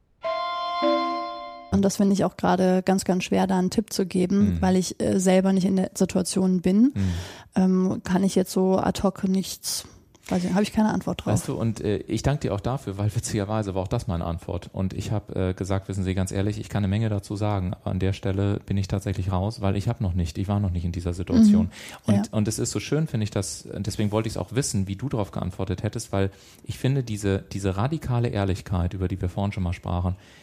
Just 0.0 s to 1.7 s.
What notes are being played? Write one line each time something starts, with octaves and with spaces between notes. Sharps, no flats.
E5 F5 C6
C4 E4 D5